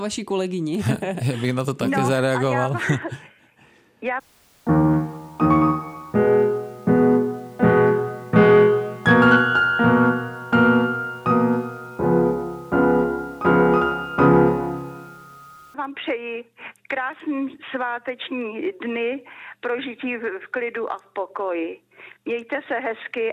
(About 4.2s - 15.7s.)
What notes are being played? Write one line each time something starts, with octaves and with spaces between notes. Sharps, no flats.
D#2 D#3 A#3
D#2 D#3 A#3 D#6
C#6
D#6
B2 G#3 B3
B2 G#3 B3
B2 G#3 B3
B2 G#3 B3
B2 A#3 G#6
F6
F#6
F6
B2 A#3
B2 A#3 F6
B2 A#3 D#6
C#2 C#3 F3 B3
C#2 C#3 F3 B3 F6
D#6
C#2 C#3 F3 B3 F6
D#6
F6
C#2 C#3 F3 B3 D#6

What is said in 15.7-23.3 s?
vám přeji krásný sváteční dny prožití v, v klidu a v pokoji. Mějte se hezky